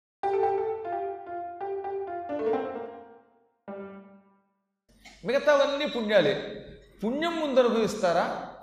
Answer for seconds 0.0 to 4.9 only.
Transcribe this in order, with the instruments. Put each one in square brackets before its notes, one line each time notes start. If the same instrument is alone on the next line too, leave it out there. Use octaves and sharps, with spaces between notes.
[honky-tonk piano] G4
A4
G4
A4
F4
G4
F4
G4
G4
F4
D4
A3
A#3
C4
A#3
G3